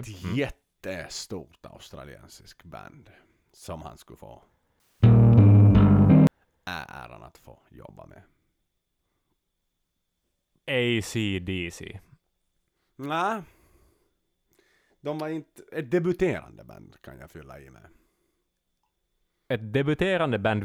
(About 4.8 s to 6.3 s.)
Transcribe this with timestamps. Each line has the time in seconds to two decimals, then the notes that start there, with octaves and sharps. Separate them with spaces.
5.02 A#1 A#2 G3
5.37 G#2 G3 A#3 D4
5.74 G1 G2 D3 G#3
6.09 D#3 G3 C4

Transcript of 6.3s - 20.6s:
äran att få jobba med. ACDC. Nej. De var inte... Ett debuterande band kan jag fylla i med. Ett debuterande band.